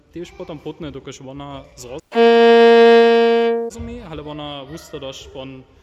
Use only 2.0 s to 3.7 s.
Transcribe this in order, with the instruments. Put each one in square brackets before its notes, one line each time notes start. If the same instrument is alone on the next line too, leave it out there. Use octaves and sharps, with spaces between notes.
[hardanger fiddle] A#3